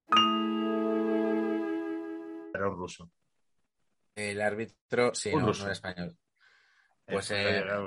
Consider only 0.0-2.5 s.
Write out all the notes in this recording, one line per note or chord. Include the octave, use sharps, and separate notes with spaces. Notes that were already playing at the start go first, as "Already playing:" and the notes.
A3 E4 G#4 D#6 F7